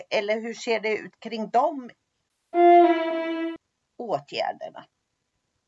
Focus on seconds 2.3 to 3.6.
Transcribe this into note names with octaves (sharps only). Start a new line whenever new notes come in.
F4
E4
E4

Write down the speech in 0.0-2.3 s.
Eller hur ser det ut kring de